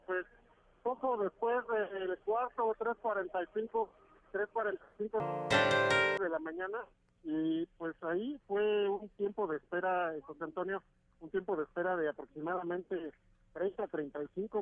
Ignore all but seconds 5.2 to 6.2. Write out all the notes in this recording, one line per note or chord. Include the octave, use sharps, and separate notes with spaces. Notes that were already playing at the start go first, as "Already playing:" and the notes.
Already playing: D3 F3 A#3 D4
A2 G3 D4 C5
C5
A#4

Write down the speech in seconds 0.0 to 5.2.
pues poco después del cuarto, 3.45, 3.45